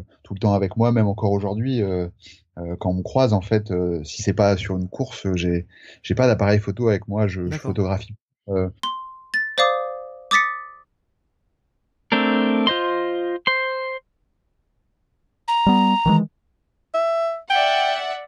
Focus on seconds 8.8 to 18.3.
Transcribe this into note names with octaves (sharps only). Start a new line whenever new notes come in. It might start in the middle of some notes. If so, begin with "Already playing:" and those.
C6
A6
C5 D5 F5 D6 D#6
D6 D#6 A6 B6 C#7
A3 C4 D4 A#4
F4 C5 D#5 C6
C5 C6
A#5
G3 B3
D#3 E3 G#3
E5
D5 E5 F#5 G5